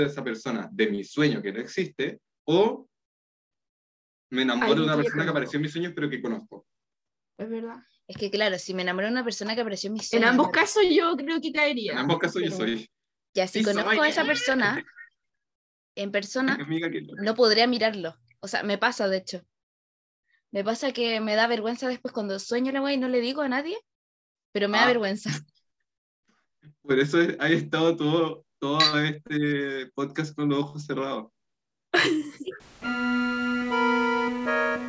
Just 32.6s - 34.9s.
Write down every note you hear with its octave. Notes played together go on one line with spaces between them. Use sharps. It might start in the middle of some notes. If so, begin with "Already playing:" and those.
B3 F6
A#4 B5
A#4 C#5 D#5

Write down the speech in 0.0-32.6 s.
de esa persona de mi sueño que no existe, o me enamoro de Alguien una persona que apareció en mis sueños pero que conozco. Es verdad. Es que, claro, si me enamoro de una persona que apareció en mis En sueños. ambos me- casos yo creo que caería. En ambos casos yo soy Ya, si Sí conozco soy. a esa persona, en persona, no podría mirarlo. O sea, me pasa, de hecho. Me pasa que me da vergüenza después cuando sueño la wey y no le digo a nadie, pero me da Ah. vergüenza. Por eso he estado todo, todo este podcast con los ojos cerrados.